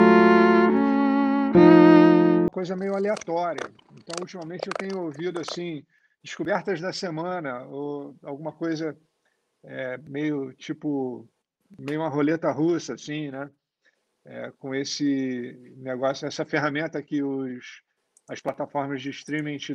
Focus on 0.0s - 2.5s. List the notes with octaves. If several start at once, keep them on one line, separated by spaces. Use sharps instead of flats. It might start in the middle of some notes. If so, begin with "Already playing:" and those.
Already playing: F#3 A3 F4
C#4
F3 D#4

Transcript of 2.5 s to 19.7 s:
coisa meio aleatória. Então, ultimamente, eu tenho ouvido assim descobertas da semana ou alguma coisa é, meio tipo meio uma roleta russa, assim, né? É, com esse negócio, essa ferramenta que os as plataformas de streaming te